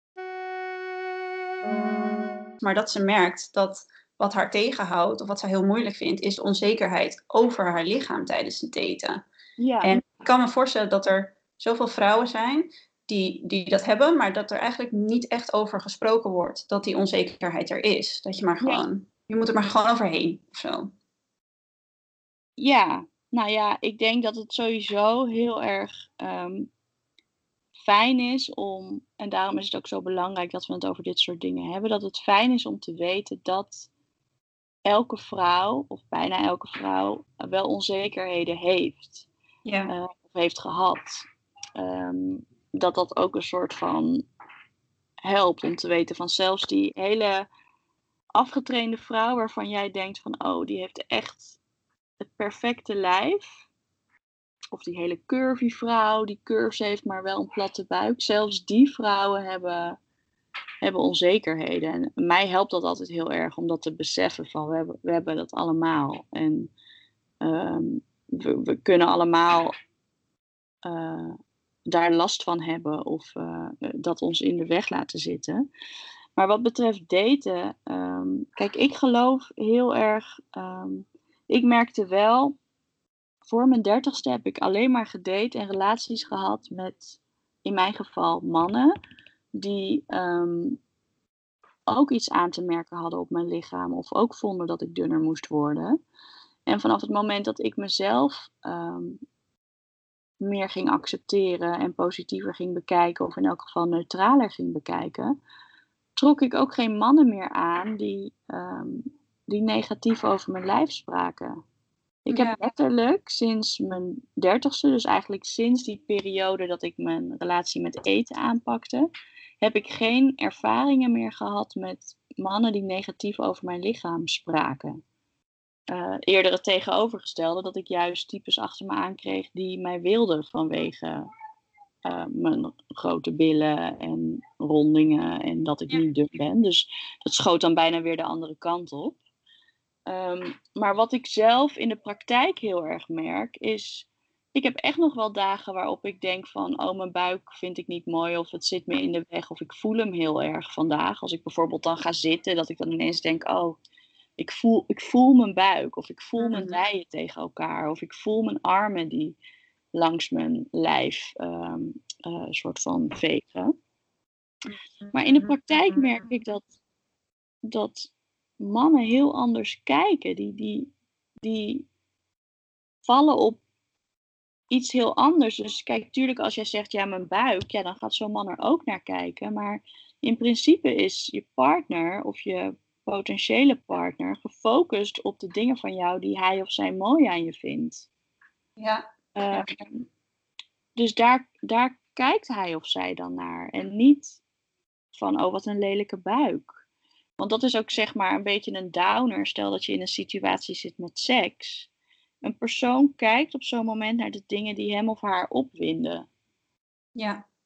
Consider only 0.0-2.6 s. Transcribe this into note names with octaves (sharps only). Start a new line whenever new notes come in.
F#4
G#3 A3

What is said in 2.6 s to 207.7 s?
Maar dat ze merkt dat wat haar tegenhoudt, of wat ze heel moeilijk vindt, is de onzekerheid over haar lichaam tijdens het daten. Ja. En ik kan me voorstellen dat er zoveel vrouwen zijn die, die dat hebben, maar dat er eigenlijk niet echt over gesproken wordt dat die onzekerheid er is. Dat je maar gewoon, je moet er maar gewoon overheen of zo. Ja, nou ja, ik denk dat het sowieso heel erg um, fijn is om, en daarom is het ook zo belangrijk dat we het over dit soort dingen hebben, dat het fijn is om te weten dat elke vrouw, of bijna elke vrouw, wel onzekerheden heeft. Ja. Uh, of heeft gehad. Um, dat dat ook een soort van helpt om te weten van zelfs die hele afgetrainde vrouw waarvan jij denkt van oh, die heeft echt het perfecte lijf. Of die hele curvy vrouw die curves heeft maar wel een platte buik. Zelfs die vrouwen hebben, hebben onzekerheden. En mij helpt dat altijd heel erg om dat te beseffen van we hebben, we hebben dat allemaal. En um, we, we, kunnen allemaal uh, daar last van hebben of uh, dat ons in de weg laten zitten. Maar wat betreft daten, um, kijk, ik geloof heel erg. Um, ik merkte wel, voor mijn dertigste heb ik alleen maar gedate en relaties gehad met, in mijn geval, mannen die um, ook iets aan te merken hadden op mijn lichaam of ook vonden dat ik dunner moest worden. En vanaf het moment dat ik mezelf meer ging accepteren en positiever ging bekijken, of in elk geval neutraler ging bekijken, trok ik ook geen mannen meer aan die, um, die negatief over mijn lijf spraken. Ik heb letterlijk sinds mijn dertigste, dus eigenlijk sinds die periode dat ik mijn relatie met eten aanpakte, heb ik geen ervaringen meer gehad met mannen die negatief over mijn lichaam spraken uh, eerder het tegenovergestelde, dat ik juist types achter me aankreeg die mij wilden vanwege eh, mijn grote billen en rondingen en dat ik niet dun ben. Dus dat schoot dan bijna weer de andere kant op. Ehm, maar wat ik zelf in de praktijk heel erg merk is, ik heb echt nog wel dagen waarop ik denk van, oh mijn buik vind ik niet mooi of het zit me in de weg of ik voel hem heel erg vandaag. Als ik bijvoorbeeld dan ga zitten, dat ik dan ineens denk, oh ik voel, ik voel mijn buik of ik voel mijn Mhm. dijen tegen elkaar of ik voel mijn armen die langs mijn lijf eh, soort van vegen. Maar in de praktijk merk ik dat, dat mannen heel anders kijken. Die, die, die vallen op iets heel anders. Dus kijk, tuurlijk als jij zegt, ja, mijn buik, ja, dan gaat zo'n man er ook naar kijken. Maar in principe is je partner of je potentiële partner gefocust op de dingen van jou die hij of zij mooi aan je vindt. Ja, Uh, dus daar, daar kijkt hij of zij dan naar. En niet van, oh, wat een lelijke buik. Want dat is ook zeg maar een beetje een downer. Stel dat je in een situatie zit met seks. Een persoon kijkt op zo'n moment naar de dingen die hem of haar opwinden. ja,